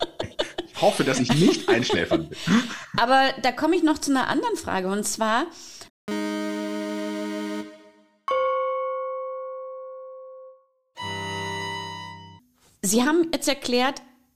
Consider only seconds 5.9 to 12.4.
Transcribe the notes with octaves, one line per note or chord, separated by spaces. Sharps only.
G#3 D#4
C5 C#6
G2 E3 A#5 B5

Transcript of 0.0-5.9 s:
Ich hoffe, dass ich nicht einschläfern bin. Aber da komme ich noch zu einer anderen Frage und zwar,